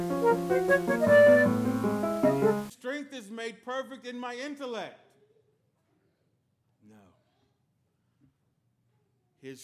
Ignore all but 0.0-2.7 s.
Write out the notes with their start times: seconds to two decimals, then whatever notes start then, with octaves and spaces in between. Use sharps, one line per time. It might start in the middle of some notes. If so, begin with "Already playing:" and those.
Already playing: F3
0.10 C#4
0.21 A#4
0.30 F3
0.50 F#4 C5
0.68 F3 C#5
0.87 A#3 C#5
1.01 D#5
1.06 A2 D5
1.26 B3
1.46 A2
1.65 C4
1.84 G#3
2.03 E4
2.23 C#3 D#5
2.41 G#3 A4